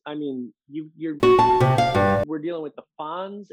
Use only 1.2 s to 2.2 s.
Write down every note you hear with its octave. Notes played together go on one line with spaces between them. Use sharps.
F#4
A5
C3
F5
G2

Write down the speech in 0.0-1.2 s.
I mean, you you're